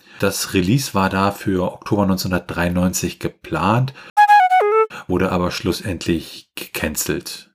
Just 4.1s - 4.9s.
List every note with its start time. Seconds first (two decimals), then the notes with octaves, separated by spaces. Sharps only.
4.17 G#5
4.28 G#5
4.40 F#5
4.50 F#5
4.61 G#4
4.72 A4